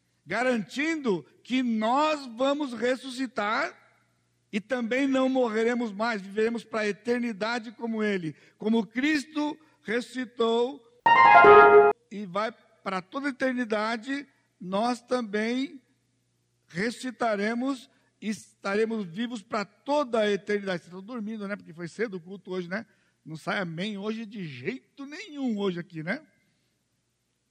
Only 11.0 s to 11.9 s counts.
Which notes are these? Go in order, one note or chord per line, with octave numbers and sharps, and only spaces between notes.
A#5
C6
G#5
F5
G#4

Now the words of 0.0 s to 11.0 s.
garantindo que nós vamos ressuscitar e também não morreremos mais, viveremos para a eternidade como Ele. Como Cristo ressuscitou